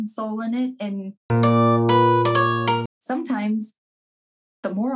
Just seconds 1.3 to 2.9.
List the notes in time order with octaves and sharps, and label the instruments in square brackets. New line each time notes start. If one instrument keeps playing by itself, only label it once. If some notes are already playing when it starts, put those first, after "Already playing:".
Already playing: [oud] A#2
[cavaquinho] D5
B4
D5
C#5
A#4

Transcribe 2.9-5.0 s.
sometimes the more